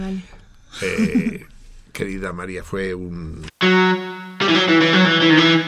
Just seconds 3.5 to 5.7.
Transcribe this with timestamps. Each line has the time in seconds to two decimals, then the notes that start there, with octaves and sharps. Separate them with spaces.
3.62 F#3
4.41 G3
4.49 E3
4.55 F#3
4.68 E3
4.81 E3
4.93 F#3
5.05 E3
5.21 E3
5.29 D#3
5.37 E3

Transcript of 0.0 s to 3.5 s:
vale. Eh, querida María, fue un